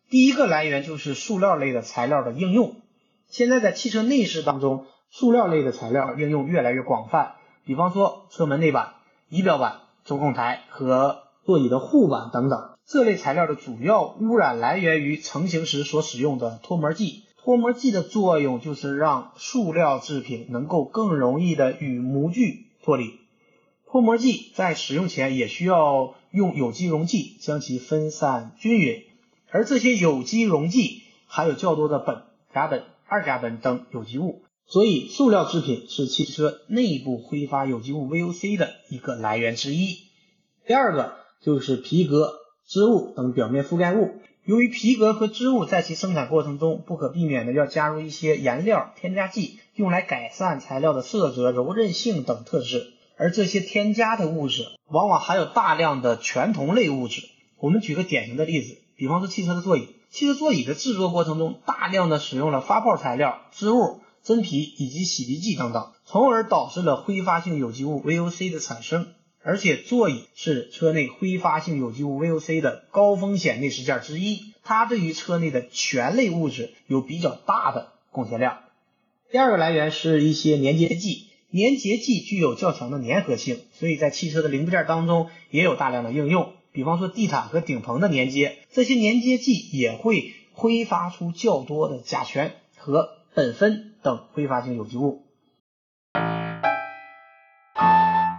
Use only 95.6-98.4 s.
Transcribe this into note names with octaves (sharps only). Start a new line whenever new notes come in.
A1
E5 G5 G#5
F2 A5 C#6 D#6